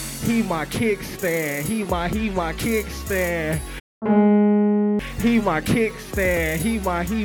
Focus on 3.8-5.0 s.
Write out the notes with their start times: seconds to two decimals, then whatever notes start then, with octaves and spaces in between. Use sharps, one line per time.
4.02 A3
4.05 G#3